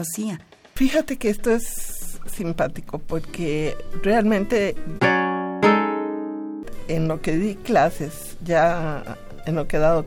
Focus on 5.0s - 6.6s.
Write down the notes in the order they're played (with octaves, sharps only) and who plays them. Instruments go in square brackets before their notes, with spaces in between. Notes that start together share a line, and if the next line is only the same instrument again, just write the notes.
[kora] F#3 C#4 C#5 D5
G#3 D#4 A4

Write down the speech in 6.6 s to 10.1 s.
en lo que di clases ya en lo que he dado